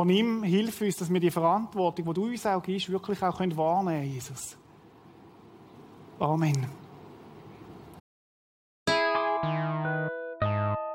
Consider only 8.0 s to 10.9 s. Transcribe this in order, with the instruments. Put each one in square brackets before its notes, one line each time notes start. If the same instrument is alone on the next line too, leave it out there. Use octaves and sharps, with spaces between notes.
[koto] E4 [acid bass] G#4
[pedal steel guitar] G#5 C6 D6
[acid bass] D#3
[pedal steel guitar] B4
[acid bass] G#2 [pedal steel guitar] D#5 A5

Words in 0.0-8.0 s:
nimm, hilf uns, dass wir die Verantwortung, die du uns auch gibst, wirklich auch wahrnehmen können, Jesus. Amen.